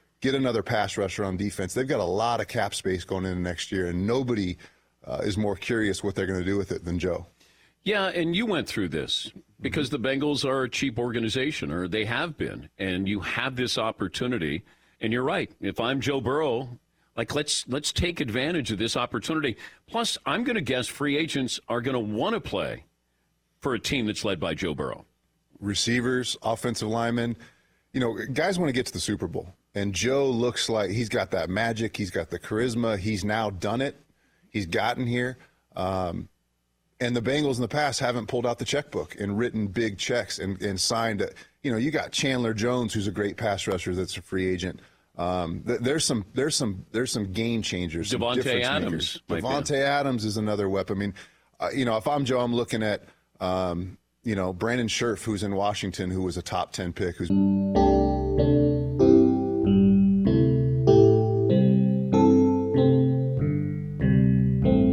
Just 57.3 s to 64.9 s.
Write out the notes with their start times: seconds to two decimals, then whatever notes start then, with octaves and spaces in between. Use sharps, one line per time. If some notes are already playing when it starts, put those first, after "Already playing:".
Already playing: G2 G3 D4
57.75 C2 C3 A3 D4 G4
58.37 D2 C3 A3 D4
58.99 G2 E3 C4 E4 G4
59.62 A1 G2 G3
60.25 D2 C3 A3 E4
60.87 A2 A3 E4 G4
61.50 C3 G3 C4
62.12 G2 E3 C4 A4
62.74 C3 A3 C4
63.37 G1 G2 D3
64.00 D2 C3 G3
64.62 A1 G2 E3 A3 C4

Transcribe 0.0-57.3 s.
get another pass rusher on defense. They've got a lot of cap space going into next year, and nobody uh, is more curious what they're going to do with it than Joe. Yeah, and you went through this because the Bengals are a cheap organization, or they have been, and you have this opportunity. And you're right. If I'm Joe Burrow, like let's let's take advantage of this opportunity. Plus, I'm going to guess free agents are going to want to play for a team that's led by Joe Burrow. Receivers, offensive linemen, you know, guys want to get to the Super Bowl. And Joe looks like he's got that magic. He's got the charisma. He's now done it. He's gotten here. Um, and the Bengals in the past haven't pulled out the checkbook and written big checks and, and signed. A, you know, you got Chandler Jones, who's a great pass rusher, that's a free agent. Um, th- there's some there's some there's some game changers. Davante Adams. Davante Adams is another weapon. I mean, uh, you know, if I'm Joe, I'm looking at um, you know Brandon Scherff, who's in Washington, who was a top ten pick, who's